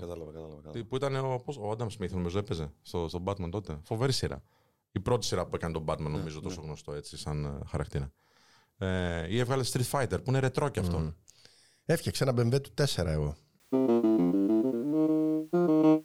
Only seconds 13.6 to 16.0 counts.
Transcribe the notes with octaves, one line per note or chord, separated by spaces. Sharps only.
C3
A#2
A2
F2
G2
A2
C3
A#2
D3
D#3
D#3
F3
D#3
D#3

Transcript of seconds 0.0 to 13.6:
Κατάλαβα, κατάλαβα. κατάλαβα. Που ήταν ο, πώς, ο Adam Smith, νομίζω, έπαιζε στο, στο Batman τότε. Φοβερή σειρά. Η πρώτη σειρά που έκανε τον Batman, νομίζω, τόσο γνωστό έτσι, σαν ε, χαρακτήρα. Ε, ή έβγαλε Street Fighter, που είναι ρετρό κι αυτό. Έφτιαξε ένα BMW του 4 εγώ.